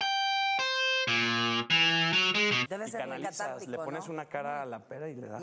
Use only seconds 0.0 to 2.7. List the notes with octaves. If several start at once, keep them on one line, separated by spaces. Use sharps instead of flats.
G5
C5
A#2
E3
F#3
G#3
B2